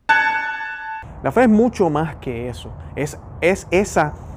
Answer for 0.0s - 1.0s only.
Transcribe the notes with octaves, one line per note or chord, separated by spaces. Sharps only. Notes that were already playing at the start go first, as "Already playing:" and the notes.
A5 F#6 G#6 C#7